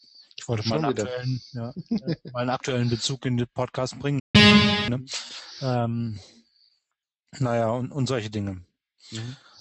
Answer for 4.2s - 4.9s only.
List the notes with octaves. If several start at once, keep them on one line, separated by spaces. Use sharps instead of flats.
G#3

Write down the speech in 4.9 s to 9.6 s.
Ne? Ähm, naja, und, und solche Dinge. Mhm.